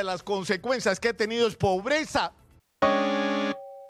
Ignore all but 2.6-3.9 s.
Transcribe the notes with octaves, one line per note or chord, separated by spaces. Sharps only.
G#3 C#4 D4 C#5 D#5 G5 C#6